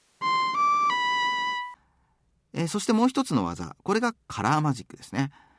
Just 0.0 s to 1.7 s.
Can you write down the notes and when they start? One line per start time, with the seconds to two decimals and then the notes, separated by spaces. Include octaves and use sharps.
0.23 C6
0.57 D6
0.90 B5